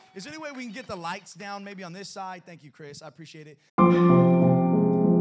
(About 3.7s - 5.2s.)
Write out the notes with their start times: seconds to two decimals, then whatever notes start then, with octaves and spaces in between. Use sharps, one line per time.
3.78 F3 C6 D6
4.09 C3
4.42 C3
4.73 G#3
5.04 F3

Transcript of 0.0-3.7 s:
Is there any way we can get the lights down? Maybe on this side. Thank you, Chris. I appreciate it.